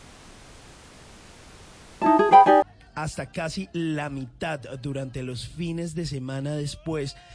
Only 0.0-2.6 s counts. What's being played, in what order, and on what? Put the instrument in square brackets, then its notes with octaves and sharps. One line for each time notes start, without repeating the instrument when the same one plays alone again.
[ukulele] D#4 E4 A5
G#4
G#4 C5 G5 B5
D#4 G4 D5 G#5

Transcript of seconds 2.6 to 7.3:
hasta casi la mitad durante los fines de semana después